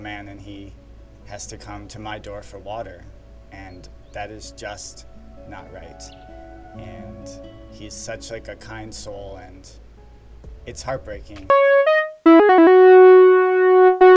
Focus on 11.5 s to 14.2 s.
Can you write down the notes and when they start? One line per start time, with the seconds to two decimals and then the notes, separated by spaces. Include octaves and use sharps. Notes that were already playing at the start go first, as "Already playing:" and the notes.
Already playing: C#5
11.86 D#5
12.26 E4
12.40 G#4
12.49 F#4
12.58 E4
12.67 F#4
14.01 F#4